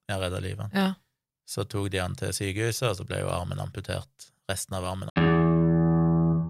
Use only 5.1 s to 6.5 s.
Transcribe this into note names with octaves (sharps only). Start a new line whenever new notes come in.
E2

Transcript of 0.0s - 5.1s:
ja, redda livet, Ja. så tok de han til sykehuset, og så ble jo armen amputert, resten av armen